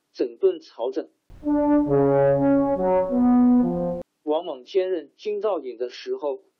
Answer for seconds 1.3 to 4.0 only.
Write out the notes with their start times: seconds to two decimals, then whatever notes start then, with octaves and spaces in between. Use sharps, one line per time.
1.45 D4
1.88 C#3
2.39 C#4
2.76 F#3
3.11 B3
3.62 F3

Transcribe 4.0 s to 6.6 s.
王猛兼任京兆尹的时候。